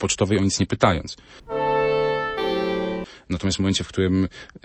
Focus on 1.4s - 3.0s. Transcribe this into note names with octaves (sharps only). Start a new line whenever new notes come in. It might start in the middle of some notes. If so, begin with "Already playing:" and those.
D3 A3 C4 A4
A2 F#3 C4 G4